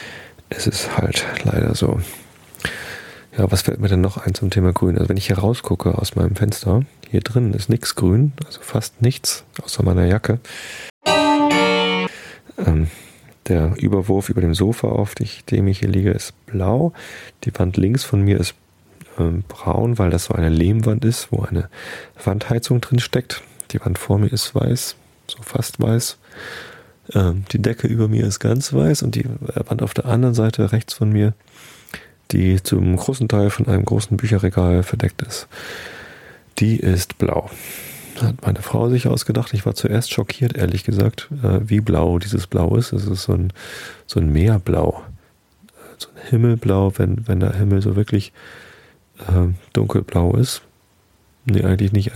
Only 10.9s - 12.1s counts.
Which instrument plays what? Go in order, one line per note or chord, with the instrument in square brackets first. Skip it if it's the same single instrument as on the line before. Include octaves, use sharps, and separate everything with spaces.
[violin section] D4 [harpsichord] D#4 G4 B5
[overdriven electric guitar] F#3 F#4 [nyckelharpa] A#4 [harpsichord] D5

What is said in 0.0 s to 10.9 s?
ist es halt leider so. Ja, was fällt mir denn noch ein zum Thema Grün? Also wenn ich hier rausgucke aus meinem Fenster, hier drin ist nichts grün, also fast nichts, außer meiner Jacke.